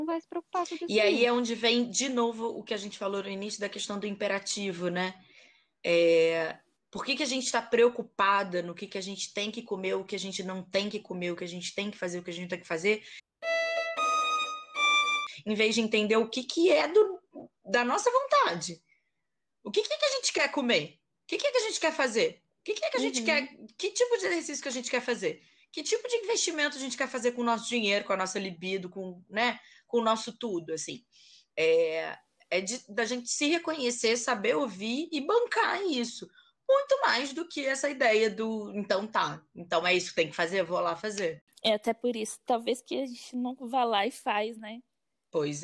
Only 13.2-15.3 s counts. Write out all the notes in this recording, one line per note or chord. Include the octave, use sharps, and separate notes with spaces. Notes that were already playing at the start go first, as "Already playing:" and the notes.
E5
D#6
D6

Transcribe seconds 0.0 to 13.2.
não vai se preocupar com isso. E aí é onde vem de novo o que a gente falou no início da questão do imperativo, né? É, por que que a gente está preocupada no que que a gente tem que comer, o que a gente não tem que comer, o que a gente tem que fazer, o que a gente tem que fazer,